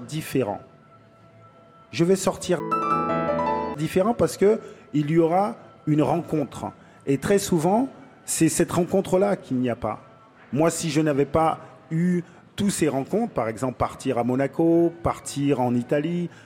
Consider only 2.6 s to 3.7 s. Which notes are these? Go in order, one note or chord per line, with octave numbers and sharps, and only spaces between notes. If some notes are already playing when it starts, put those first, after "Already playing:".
Already playing: E3 A3 B5
A3 E6
D6
E2 E6
E2 E5
E2 D5
B5
A3 A5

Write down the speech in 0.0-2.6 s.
différent. Je vais sortir